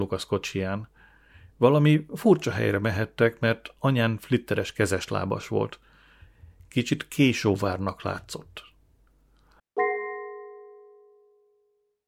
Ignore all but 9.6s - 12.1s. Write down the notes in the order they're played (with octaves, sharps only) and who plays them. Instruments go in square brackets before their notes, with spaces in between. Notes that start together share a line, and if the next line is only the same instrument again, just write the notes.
[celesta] G#4 A#4 F#5 C6 A#6 C7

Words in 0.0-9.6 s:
Lucas kocsiján. Valami furcsa helyre mehettek, mert anyán flitteres kezes lábas volt– Kicsit késóvárnak látszott.